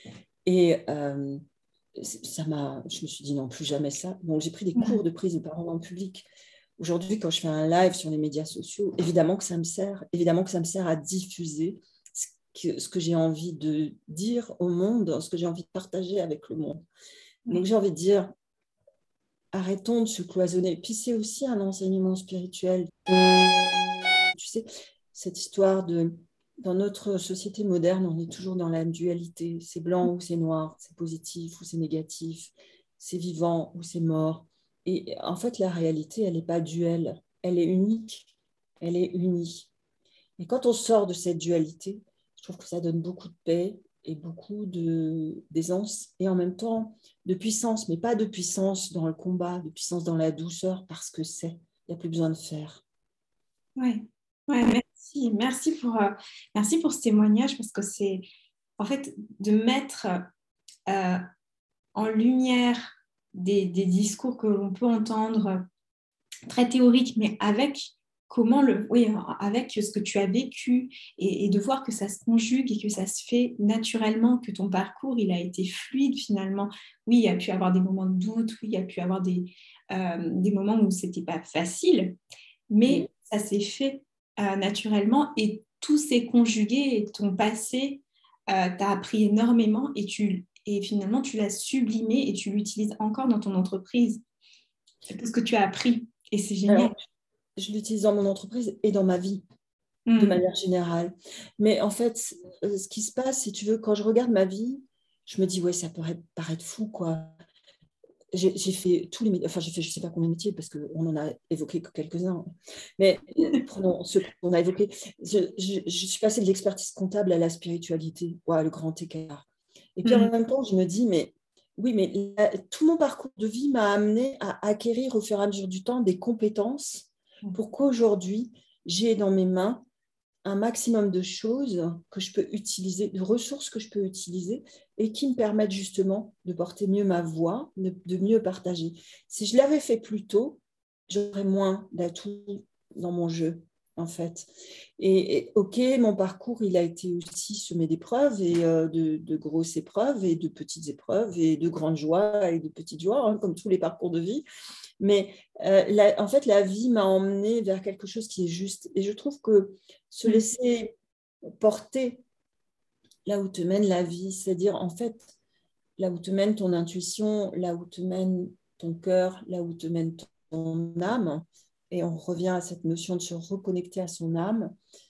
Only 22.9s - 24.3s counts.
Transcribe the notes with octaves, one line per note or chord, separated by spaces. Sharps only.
F#3 G#5
F#5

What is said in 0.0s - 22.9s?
Et euh, ça m'a, je me suis dit non, plus jamais ça. Donc j'ai pris des cours de prise de parole en public. Aujourd'hui, quand je fais un live sur les médias sociaux, évidemment que ça me sert, évidemment que ça me sert à diffuser ce que, ce que j'ai envie de dire au monde, ce que j'ai envie de partager avec le monde. Donc j'ai envie de dire, arrêtons de se cloisonner. Puis c'est aussi un enseignement spirituel.